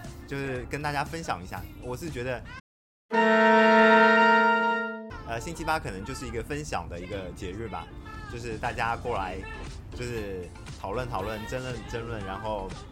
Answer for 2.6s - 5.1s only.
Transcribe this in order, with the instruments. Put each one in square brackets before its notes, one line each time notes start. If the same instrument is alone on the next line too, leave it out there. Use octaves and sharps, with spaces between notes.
[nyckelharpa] A3 [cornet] A#4 [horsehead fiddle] A#5